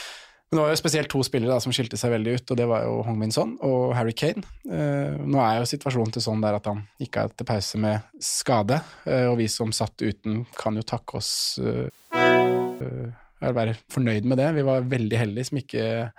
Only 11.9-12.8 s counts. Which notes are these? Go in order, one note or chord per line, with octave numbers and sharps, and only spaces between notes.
B2 F#3 B3 E4